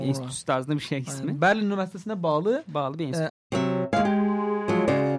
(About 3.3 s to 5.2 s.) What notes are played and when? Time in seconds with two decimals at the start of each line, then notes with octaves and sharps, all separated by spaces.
3.52 C3 F#3 E5
3.93 D#2 G#3 F5
4.05 G4
4.68 F3 F#3
4.88 C#3 F#4 D5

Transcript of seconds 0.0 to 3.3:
Enstitüsü tarzında bir şey ismi. Aynen. Berlin Üniversitesi'ne bağlı Bağlı bir e, enstitü.